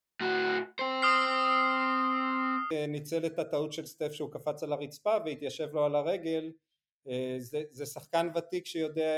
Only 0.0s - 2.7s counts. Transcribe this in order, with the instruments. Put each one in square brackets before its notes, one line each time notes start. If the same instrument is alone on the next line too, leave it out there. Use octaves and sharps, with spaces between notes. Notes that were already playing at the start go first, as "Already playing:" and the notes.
[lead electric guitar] A2 F#4
C4 C5
[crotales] D#6 F6 C7